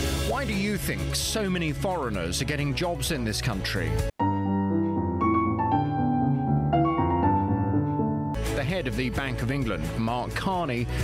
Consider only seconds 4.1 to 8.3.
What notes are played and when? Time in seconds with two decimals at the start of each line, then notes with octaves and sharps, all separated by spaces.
4.19 G2 A#5
4.45 G3
4.70 E3
4.96 F2
5.21 A2 C#6
5.34 C#6
5.46 A1
5.59 A5
5.72 D3 G5
5.97 E2
6.21 C#3
6.47 D2
6.73 E3 F5
6.85 C#6
6.98 F2 A#5
7.10 A#5
7.22 G2 A5
7.48 A1
7.73 D3
7.99 A3